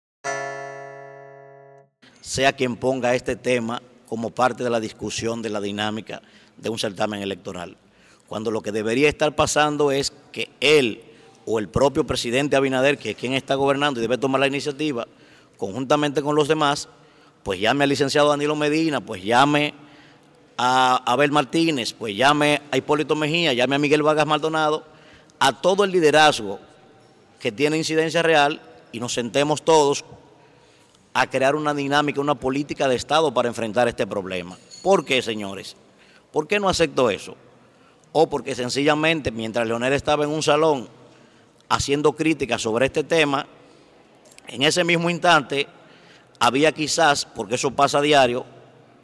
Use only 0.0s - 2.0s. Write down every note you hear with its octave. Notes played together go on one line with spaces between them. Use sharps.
C#3 E4 F4 F#5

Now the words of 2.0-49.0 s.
sea quien ponga este tema como parte de la discusión de la dinámica de un certamen electoral. Cuando lo que debería estar pasando es que él o el propio presidente Abinader, que es quien está gobernando y debe tomar la iniciativa, conjuntamente con los demás, pues llame al licenciado Danilo Medina, pues llame a Abel Martínez, pues llame a Hipólito Mejía, llame a Miguel Vargas Maldonado, a todo el liderazgo que tiene incidencia real y nos sentemos todos a crear una dinámica, una política de Estado para enfrentar este problema. ¿Por qué, señores? ¿Por qué no acepto eso? O porque sencillamente mientras Leonel estaba en un salón haciendo críticas sobre este tema, en ese mismo instante había quizás, porque eso pasa a diario,